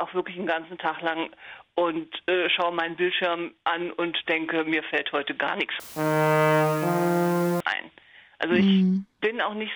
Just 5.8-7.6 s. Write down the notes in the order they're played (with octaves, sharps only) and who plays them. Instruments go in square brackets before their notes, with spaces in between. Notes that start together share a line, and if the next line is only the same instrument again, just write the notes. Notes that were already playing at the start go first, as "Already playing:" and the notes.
[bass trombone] D#3
F3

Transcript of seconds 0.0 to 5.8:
auch wirklich einen ganzen Tag lang und äh, schaue meinen Bildschirm an und denke, mir fällt heute gar nichts